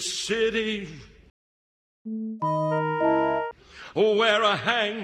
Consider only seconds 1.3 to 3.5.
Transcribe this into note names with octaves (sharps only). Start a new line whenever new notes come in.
A3
D#3 D#5 B5
A#4
C#2 E4 D#5 A5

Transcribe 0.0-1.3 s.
city